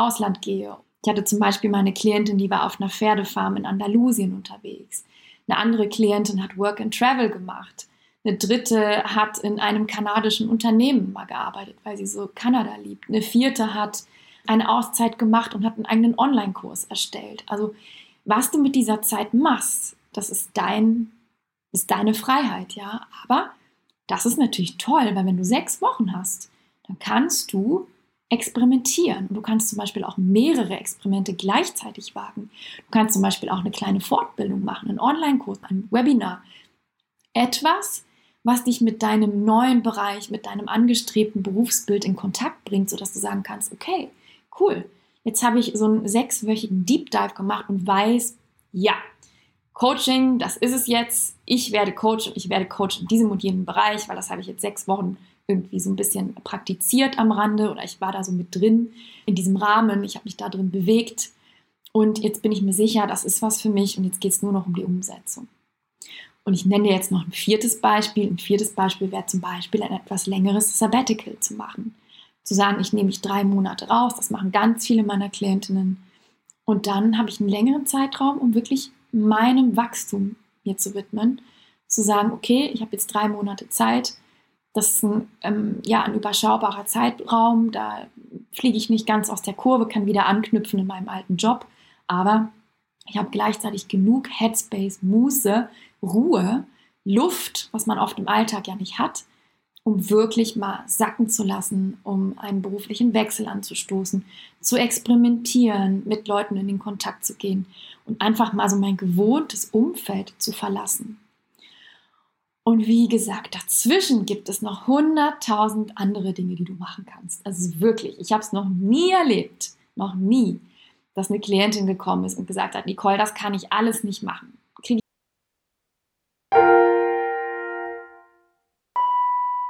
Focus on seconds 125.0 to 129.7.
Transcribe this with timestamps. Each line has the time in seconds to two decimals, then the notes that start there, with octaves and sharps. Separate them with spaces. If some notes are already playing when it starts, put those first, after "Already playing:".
126.52 F4 A#4 F5 G5
128.96 B5